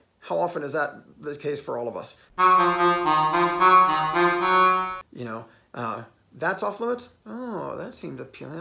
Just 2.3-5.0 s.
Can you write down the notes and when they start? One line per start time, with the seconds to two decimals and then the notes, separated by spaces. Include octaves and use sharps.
2.39 F#3
2.59 F3
2.79 F3
3.06 D#3
3.33 F3
3.60 F#3
3.88 D#3
4.15 F3
4.41 F#3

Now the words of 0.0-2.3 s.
How often is that the case for all of us?